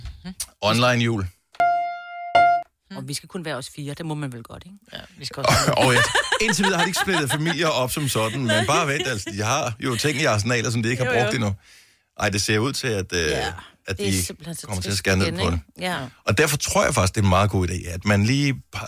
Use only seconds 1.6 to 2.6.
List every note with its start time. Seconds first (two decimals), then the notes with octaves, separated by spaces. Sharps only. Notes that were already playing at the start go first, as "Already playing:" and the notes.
Already playing: F5
2.35 F5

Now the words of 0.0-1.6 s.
Online jul.